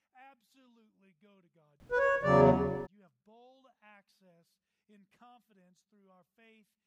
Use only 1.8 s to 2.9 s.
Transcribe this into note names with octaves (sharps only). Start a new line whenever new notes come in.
B4
C#5
E2 C#3 F#3 D5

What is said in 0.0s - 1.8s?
Absolutely go to God.